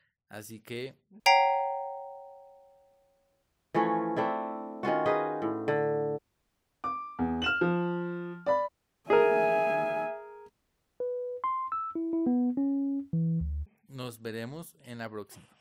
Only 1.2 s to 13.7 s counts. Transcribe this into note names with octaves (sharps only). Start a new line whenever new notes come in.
C#5 F#5 G5 A#5 B6 C7
E3 F3 A3 C#4
A3 C4 D4 E4
D#3 C#4 F4 F#4
D#4 G#4 B4 D#5
A2
D3
D6
E2
F6 E7 F#7
F3
D5 B5
G#4 A#4 E5 G#5
B4
C6
E6
E4
E4
B3
C#4
E3
D2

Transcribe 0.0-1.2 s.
Así que